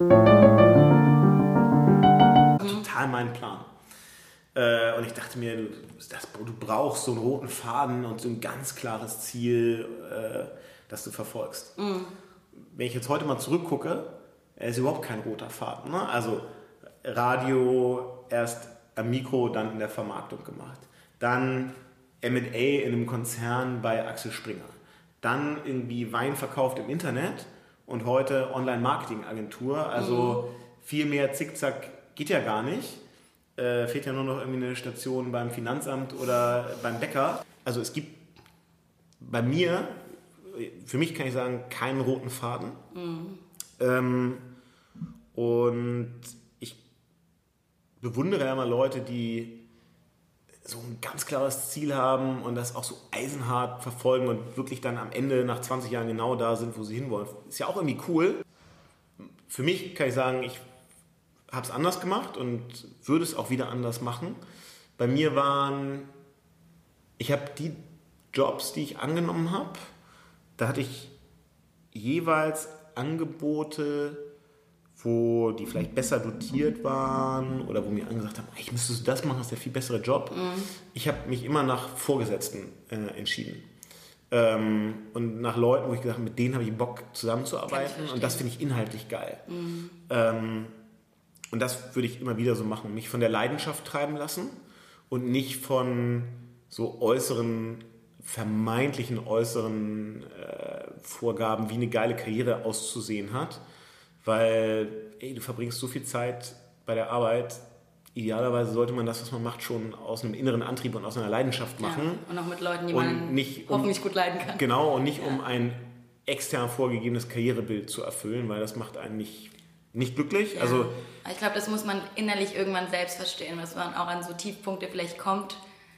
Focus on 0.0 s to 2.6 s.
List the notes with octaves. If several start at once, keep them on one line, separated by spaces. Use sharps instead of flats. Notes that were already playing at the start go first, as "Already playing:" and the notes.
Already playing: F3
A2 C#5
G#3 D5
A2 C#5
F3 D5
D3
A#3
D3
G3
D3
A#3
D3
G3
D3 F#5
A#3 F#5
D3 F#5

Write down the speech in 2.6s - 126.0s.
war total mein Plan. Äh, und ich dachte mir, du, das, du, brauchst so einen roten Faden und so ein ganz klares Ziel, äh, das du verfolgst. Mhm. Wenn ich jetzt heute mal zurückgucke, ist überhaupt kein roter Faden. Ne? Also Radio erst am Mikro, dann in der Vermarktung gemacht. Dann M&A in einem Konzern bei Axel Springer. Dann irgendwie Wein verkauft im Internet und heute Online-Marketing-Agentur. Also mhm. viel mehr Zickzack geht ja gar nicht. Äh, fehlt ja nur noch irgendwie eine Station beim Finanzamt oder beim Bäcker. Also es gibt bei mir, für mich kann ich sagen, keinen roten Faden. Mhm. Ähm, und bewundere ja immer Leute, die so ein ganz klares Ziel haben und das auch so eisenhart verfolgen und wirklich dann am Ende nach 20 Jahren genau da sind, wo sie hinwollen. Ist ja auch irgendwie cool. Für mich kann ich sagen, ich habe es anders gemacht und würde es auch wieder anders machen. Bei mir waren, ich habe die Jobs, die ich angenommen habe, da hatte ich jeweils Angebote, wo die vielleicht besser dotiert waren oder wo mir angesagt haben, ich müsste das machen, das ist der viel bessere Job. Mhm. Ich habe mich immer nach Vorgesetzten äh, entschieden. Ähm, und nach Leuten, wo ich gesagt habe, mit denen habe ich Bock zusammenzuarbeiten und das finde ich inhaltlich geil. Mhm. Ähm, und das würde ich immer wieder so machen, mich von der Leidenschaft treiben lassen und nicht von so äußeren, vermeintlichen äußeren äh, Vorgaben, wie eine geile Karriere auszusehen hat weil ey, du verbringst so viel Zeit bei der Arbeit. Idealerweise sollte man das, was man macht, schon aus einem inneren Antrieb und aus einer Leidenschaft machen. Ja, und auch mit Leuten, die man nicht um, hoffentlich gut leiden kann. Genau, und nicht ja. um ein extern vorgegebenes Karrierebild zu erfüllen, weil das macht einen nicht, nicht glücklich. Ja. Also, ich glaube, das muss man innerlich irgendwann selbst verstehen, dass man auch an so Tiefpunkte vielleicht kommt,